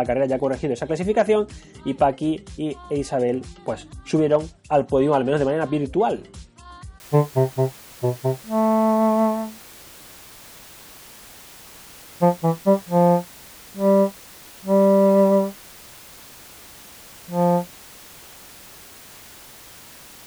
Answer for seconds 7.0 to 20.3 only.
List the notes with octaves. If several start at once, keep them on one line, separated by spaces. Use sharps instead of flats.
D3
C3
C3
B2
C3
A3
F3
E3
G3
F3
G3
G3
F3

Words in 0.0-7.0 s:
la carrera ya ha corregido esa clasificación. Y Paqui y e Isabel, pues subieron al podio, al menos de manera virtual.